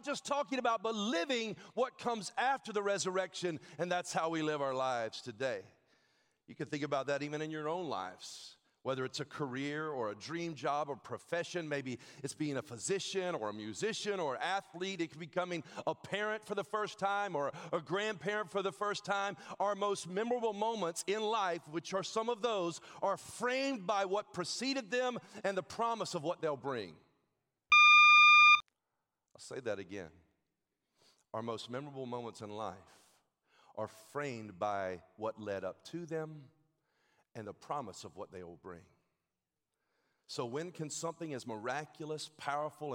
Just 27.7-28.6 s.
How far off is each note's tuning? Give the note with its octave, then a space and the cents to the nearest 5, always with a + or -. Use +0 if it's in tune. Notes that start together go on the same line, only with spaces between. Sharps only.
D6 +45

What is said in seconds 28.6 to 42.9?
I'll say that again. Our most memorable moments in life are framed by what led up to them and the promise of what they will bring. So, when can something as miraculous, powerful,